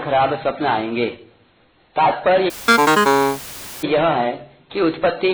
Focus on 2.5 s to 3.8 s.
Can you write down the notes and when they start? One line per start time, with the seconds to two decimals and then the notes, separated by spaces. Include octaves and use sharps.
2.68 A#3
2.77 D3
2.87 D#3
2.96 G#3
3.05 C#3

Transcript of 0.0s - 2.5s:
खराब स्वप्न आएँगे। तात्पर्य